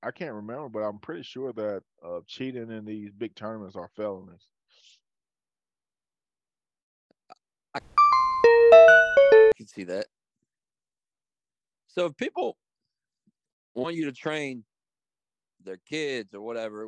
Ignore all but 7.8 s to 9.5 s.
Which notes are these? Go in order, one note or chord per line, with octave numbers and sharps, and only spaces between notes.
D6
C6
A#4
E5
F#6
C#5
A4